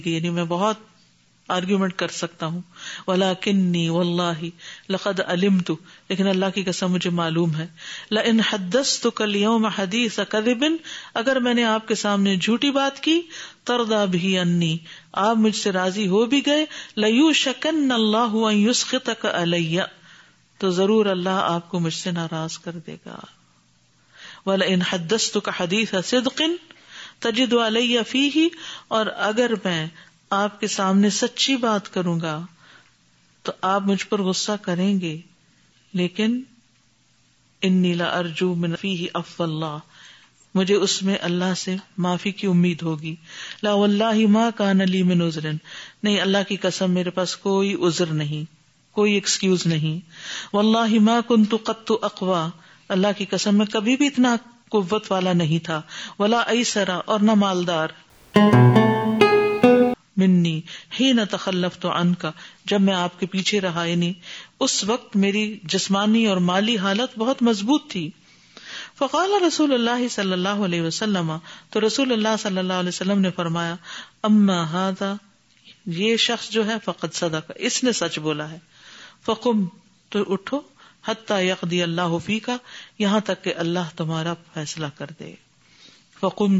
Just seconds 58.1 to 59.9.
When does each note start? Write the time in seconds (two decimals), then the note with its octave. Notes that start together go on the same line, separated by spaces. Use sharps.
58.36 G#3
58.53 B2
58.76 A3
59.21 G#4
59.64 B3